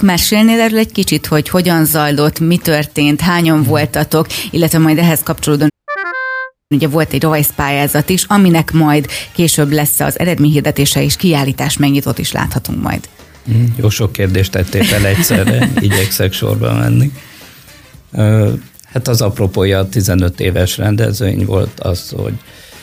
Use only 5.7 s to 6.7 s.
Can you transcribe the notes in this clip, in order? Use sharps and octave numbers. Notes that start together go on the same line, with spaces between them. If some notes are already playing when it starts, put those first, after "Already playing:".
D5
G4
F4
C5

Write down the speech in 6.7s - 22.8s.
ugye volt egy rajzpályázat is, aminek majd később lesz az eredményhirdetése és kiállítás megnyitott is láthatunk majd. Mm, jó sok kérdést tettél fel egyszerre, igyekszek sorba menni. Hát az apropója a 15 éves rendezvény volt az, hogy